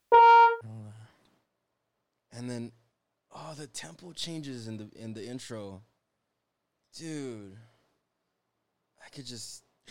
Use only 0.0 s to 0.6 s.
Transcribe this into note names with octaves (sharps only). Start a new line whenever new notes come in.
A#4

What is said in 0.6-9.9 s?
Hold on. And then, oh, the tempo changes in the in the intro, dude. I could just